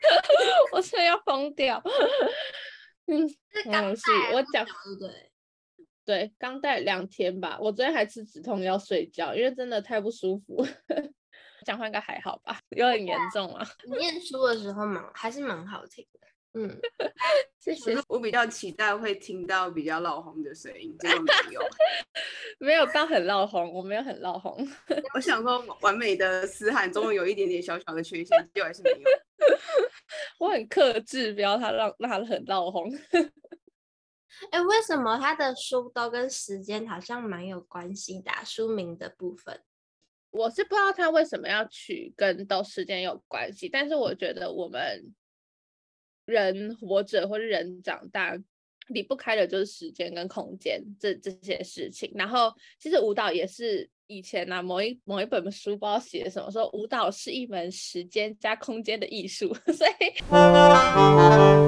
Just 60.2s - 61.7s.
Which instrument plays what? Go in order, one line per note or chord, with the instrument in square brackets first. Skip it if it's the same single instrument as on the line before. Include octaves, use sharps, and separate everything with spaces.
[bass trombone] F3 [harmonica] D4
[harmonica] D4
D4
C4
[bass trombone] D3 [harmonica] G3
[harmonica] F3
A3
G3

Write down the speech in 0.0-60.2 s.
我现在要疯掉。嗯，没事，我讲对对。对，刚戴两天吧，我昨天还吃止痛药睡觉，因为真的太不舒服。讲话应该还好吧？有很严重啊？你念书的时候蛮还是蛮好听的。嗯，谢谢。我比较期待会听到比较闹红的声音，结果没有，没有到很闹红，我没有很闹红。我想说，完美的思涵终于有一点点小小的缺陷，结果还是没有。我很克制，不要他让让他很闹红。哎，为什么他的书都跟时间好像蛮有关系的？书名的部分，我是不知道他为什么要取跟都时间有关系，但是我觉得我们人活着或者人长大离不开的就是时间跟空间这这些事情。然后其实舞蹈也是以前呢、某一某一本书包写什么说舞蹈是一门时间加空间的艺术， 所以